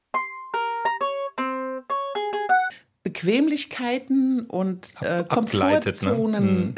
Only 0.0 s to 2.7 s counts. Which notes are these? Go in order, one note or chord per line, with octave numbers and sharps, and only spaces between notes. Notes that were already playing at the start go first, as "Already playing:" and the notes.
C6
A#4
A#5
C#5
C4
C#5
G#4
G#4
F#5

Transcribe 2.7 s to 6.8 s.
Bequemlichkeiten und äh, ne? Komfortzonen ne?